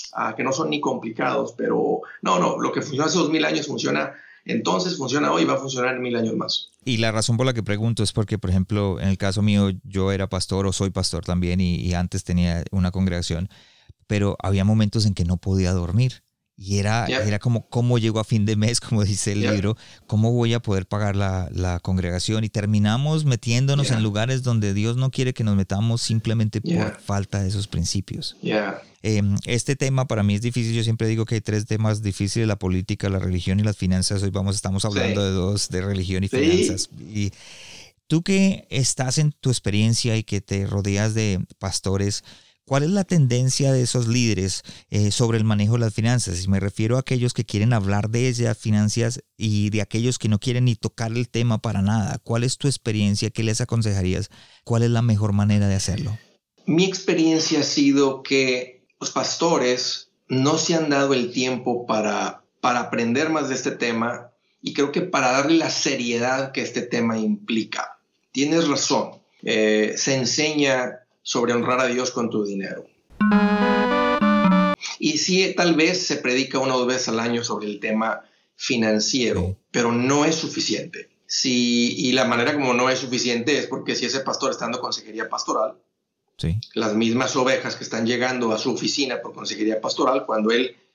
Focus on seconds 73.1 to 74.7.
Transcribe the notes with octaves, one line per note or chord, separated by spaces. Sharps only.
G#3
G3 G#3
B3
D4
G#3 D4
F#3
D4